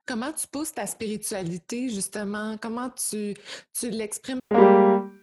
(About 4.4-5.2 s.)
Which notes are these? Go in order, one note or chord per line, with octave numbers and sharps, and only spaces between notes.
G3 G#3 A#3 G4